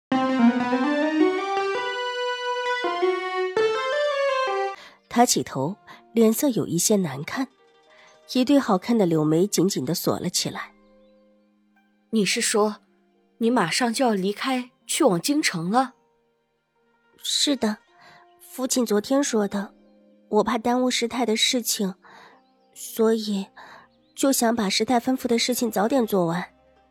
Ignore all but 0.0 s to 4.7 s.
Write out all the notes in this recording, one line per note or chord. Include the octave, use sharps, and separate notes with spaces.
C4
C4
A#3
B3
B3
C4
D4
D#4
F#4
G4
G4
B4
B4
F4
F#4
A4
C5
D5
C#5
C5
G4